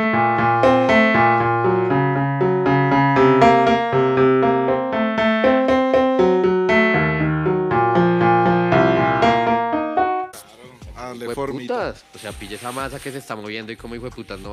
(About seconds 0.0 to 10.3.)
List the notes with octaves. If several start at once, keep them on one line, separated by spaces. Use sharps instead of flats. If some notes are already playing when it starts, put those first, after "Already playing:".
Already playing: A3
A#2
A#2
C4
A3
A#2
A#2
F#3
C#3
C#3
F#3
C#3
C#3
C3
A#3
A#3
C3
C3
A#3
C4
A3
A3
C4
C4
C4
F#3
F#3
A3
D#2
D#3
F#3
A#2
F3
A#2
F3
C2
A#2
A#3
A#3
D#4
F#4